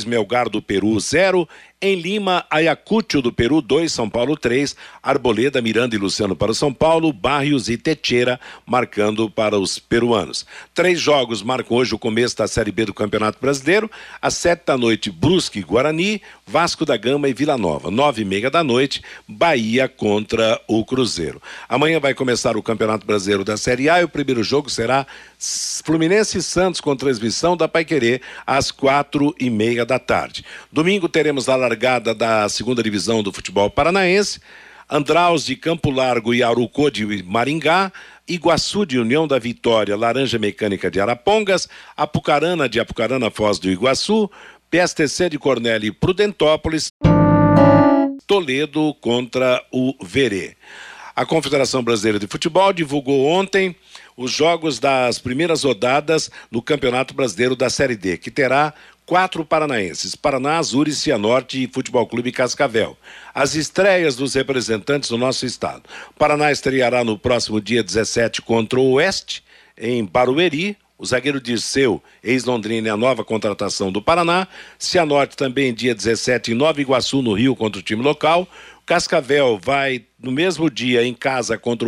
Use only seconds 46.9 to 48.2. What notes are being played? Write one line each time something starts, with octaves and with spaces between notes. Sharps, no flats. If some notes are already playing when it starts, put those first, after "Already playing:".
G#1 E3 F3 D4
C#4 E4